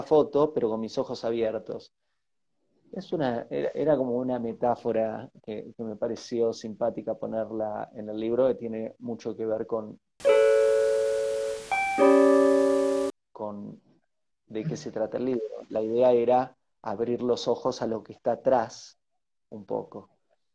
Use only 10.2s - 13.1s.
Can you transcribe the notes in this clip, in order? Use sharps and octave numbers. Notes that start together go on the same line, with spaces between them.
A4 B4 C#5
G5
C#4 G4 C#5 D5 B5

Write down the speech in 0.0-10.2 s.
foto, pero con mis ojos abiertos. Es una, era, como una metáfora que, me pareció simpática ponerla en el libro, que tiene mucho que ver con,